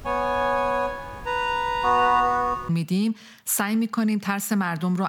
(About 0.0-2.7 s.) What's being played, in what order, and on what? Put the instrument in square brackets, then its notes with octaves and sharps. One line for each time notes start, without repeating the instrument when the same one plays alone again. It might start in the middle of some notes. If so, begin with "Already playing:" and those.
[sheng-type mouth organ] B3 C#5 G#5
B4 A#5
[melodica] B3 F#4